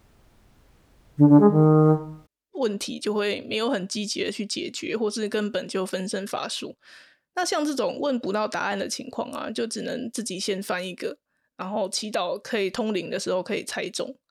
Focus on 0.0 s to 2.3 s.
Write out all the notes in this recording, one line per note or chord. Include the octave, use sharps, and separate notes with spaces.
D3
D3
G#3
D#3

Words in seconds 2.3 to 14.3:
问题就会没有很积极的去解决，或是根本就分身乏术。那像这种问不到答案的情况啊，就只能自己先翻一个，然后祈祷可以通灵的时候可以猜中，